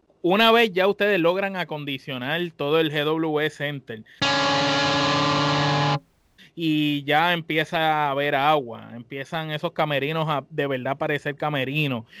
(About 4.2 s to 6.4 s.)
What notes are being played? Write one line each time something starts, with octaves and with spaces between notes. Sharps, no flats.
D3 C#4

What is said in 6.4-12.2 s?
y ya empieza a haber agua, empiezan esos camerinos a de verdad parecer camerinos,